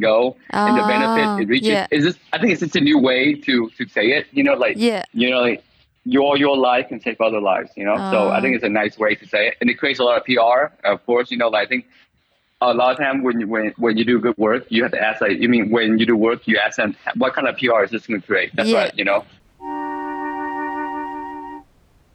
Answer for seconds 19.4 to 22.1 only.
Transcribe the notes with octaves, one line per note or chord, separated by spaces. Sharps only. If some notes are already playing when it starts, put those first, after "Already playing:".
D4 F#4 G5 A#5